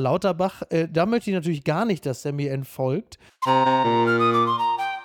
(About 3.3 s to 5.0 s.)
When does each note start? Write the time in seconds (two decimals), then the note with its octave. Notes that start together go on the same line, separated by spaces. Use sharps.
3.42 C6
3.46 C3 A#5
3.65 C3
3.84 A#2
4.06 F6
4.19 D#6
4.33 D6
4.46 C6
4.59 A#5
4.78 G5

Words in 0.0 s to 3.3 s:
Lauterbach, äh, da möchte ich natürlich gar nicht, dass er mir entfolgt.